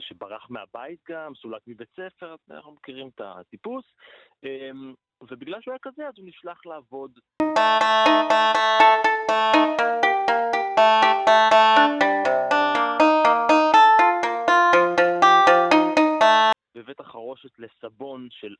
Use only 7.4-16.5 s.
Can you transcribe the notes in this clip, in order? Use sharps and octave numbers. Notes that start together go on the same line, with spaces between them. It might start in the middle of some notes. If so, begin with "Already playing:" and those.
Already playing: D#4
A3
A3
D#4
A3
A3
A4
A4
A3
D#4
A#3
G4
A#3
G4
A3
G4
A3
A3
D4
G3
C3
D4
A#3
D#4
A#3
D#4
A4
F4
A#3
F4
F3
F3
G4
F3
D#4
D#4
A3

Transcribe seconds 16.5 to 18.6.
בבית החרושת לסבון של